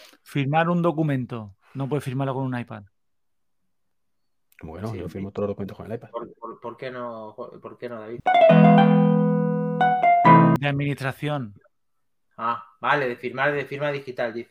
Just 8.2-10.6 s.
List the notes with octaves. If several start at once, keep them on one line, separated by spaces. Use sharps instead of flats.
F#5
F5
E5
E3 G#3 B3 D#5
F5
G5
F#5
F5
C3 E3 A3 C4 D#4 B5